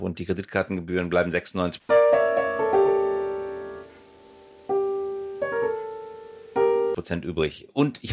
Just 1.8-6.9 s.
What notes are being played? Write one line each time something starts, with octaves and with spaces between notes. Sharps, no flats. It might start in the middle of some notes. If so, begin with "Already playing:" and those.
A#4 D5
C#5 E5
C#5 E5
A4
G4
A4
G4
C#5
A#4
A4
G4 A#4